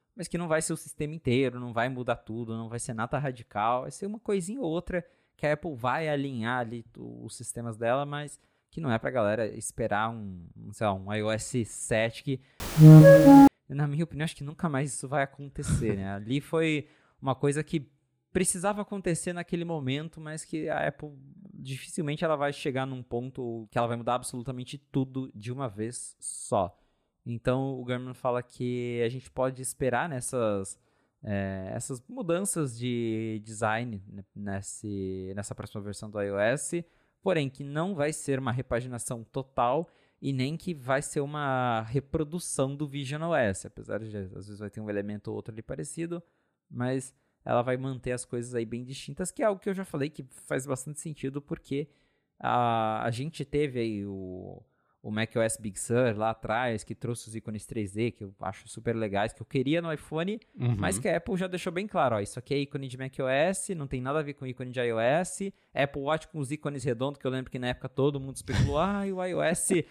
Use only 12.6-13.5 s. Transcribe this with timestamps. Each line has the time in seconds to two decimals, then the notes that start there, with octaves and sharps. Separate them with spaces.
12.78 D#3
13.02 C#5
13.24 C#4